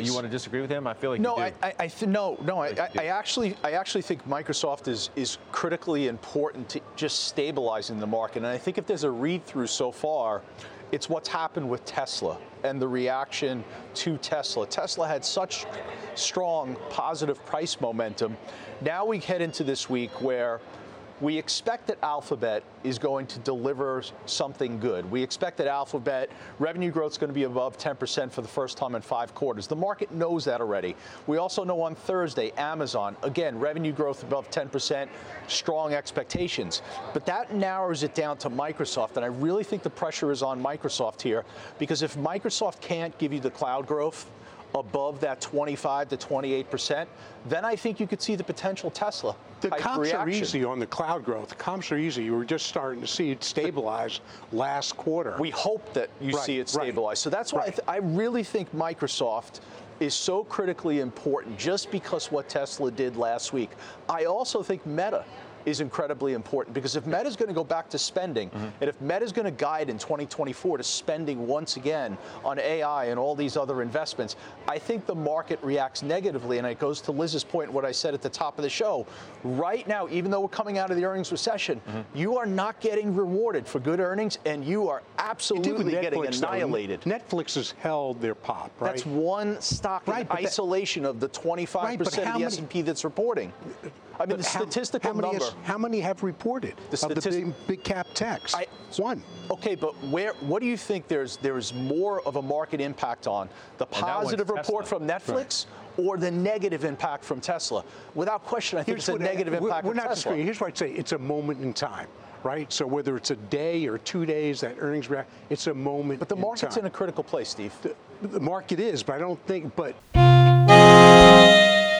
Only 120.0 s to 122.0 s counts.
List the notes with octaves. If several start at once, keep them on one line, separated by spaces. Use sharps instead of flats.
C3 F4
F3 C4 G#4 D#5 F5
G3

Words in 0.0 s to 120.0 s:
You want to disagree with him? I feel like no. I, I, I th- no, no. I, I, I, actually, I actually think Microsoft is is critically important to just stabilizing the market. And I think if there's a read through so far, it's what's happened with Tesla and the reaction to Tesla. Tesla had such strong positive price momentum. Now we head into this week where we expect that Alphabet is going to deliver something good. We expect that Alphabet revenue growth is going to be above 10% for the first time in five quarters. The market knows that already. We also know on Thursday, Amazon, again, revenue growth above 10%, strong expectations. But that narrows it down to Microsoft. And I really think the pressure is on Microsoft here because if Microsoft can't give you the cloud growth, above that 25 to 28 percent, then I think you could see the potential Tesla. The comps reaction. are easy on the cloud growth. The comps are easy. We're just starting to see it stabilize last quarter. We hope that you right, see it stabilize. Right, so that's why right. I, th- I really think Microsoft is so critically important just because what Tesla did last week. I also think Meta is incredibly important because if Meta is going to go back to spending, mm-hmm. and if Meta is going to guide in 2024 to spending once again on AI and all these other investments, I think the market reacts negatively. And it goes to Liz's point, what I said at the top of the show. Right now, even though we're coming out of the earnings recession, mm-hmm. you are not getting rewarded for good earnings, and you are absolutely getting Netflix, though. annihilated. Netflix has held their pop, right? That's one stock Right, in but that- isolation of the 25% Right, of the many- S&P that's reporting. I mean, the how- statistical how number. How many have reported The of the big, big cap techs? I- One. Okay, but where? What do you think? There's there's more of a market impact on the positive report Tesla. from Netflix or the negative impact from Tesla? Without question, I think it's a what- negative we're- impact We're from not Tesla. disagreeing. Here's what I'd say: it's a moment in time, right? So whether it's a day or two days that earnings react, it's a moment. But the market's time. in a critical place, Steve. The market is, but I don't think. But